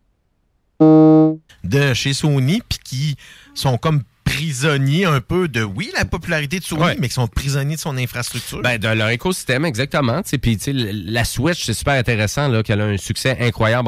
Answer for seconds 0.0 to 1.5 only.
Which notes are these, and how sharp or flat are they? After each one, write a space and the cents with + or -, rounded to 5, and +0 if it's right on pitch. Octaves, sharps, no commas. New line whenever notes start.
D#3 +10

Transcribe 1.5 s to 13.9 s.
de chez Sony puis qui sont comme prisonniers un peu de, oui, la popularité de Sony, mais qui sont prisonniers de son infrastructure. Ben, de leur écosystème, exactement. tu sais. Puis, tu sais, l- la Switch, c'est super intéressant là, qu'elle a un succès incroyable